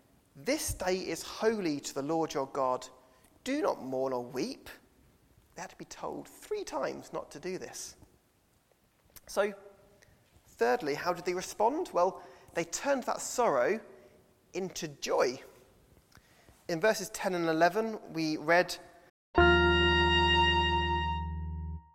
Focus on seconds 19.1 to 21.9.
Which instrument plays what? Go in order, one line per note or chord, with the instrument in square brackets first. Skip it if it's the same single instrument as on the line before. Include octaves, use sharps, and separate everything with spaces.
[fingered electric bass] D#2 F3 [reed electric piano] F4 F6 [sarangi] A#5